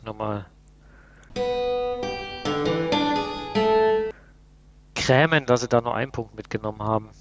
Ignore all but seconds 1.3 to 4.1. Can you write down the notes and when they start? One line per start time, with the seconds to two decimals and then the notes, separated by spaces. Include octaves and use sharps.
1.36 B3
2.03 G4
2.45 D3
2.65 E3
2.92 D4
3.16 G#4
3.55 A3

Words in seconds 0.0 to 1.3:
nochmal